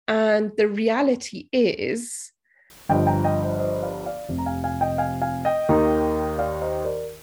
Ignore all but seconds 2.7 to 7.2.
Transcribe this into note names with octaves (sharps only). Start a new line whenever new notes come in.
G1 G2 F3 D#5 G5
G5 A#5
D#5 G5
C5 D#5
C5 D#5
D5 F5
D5 F5
F1 F2 C3
A#5
F5 G#5
F5 G#5
D#5 G5
F5 G#5
F5 G#5
D#5 G5
D#2 D#3 A#3 D#4
D5 F5
C5 D#5
A#4 D5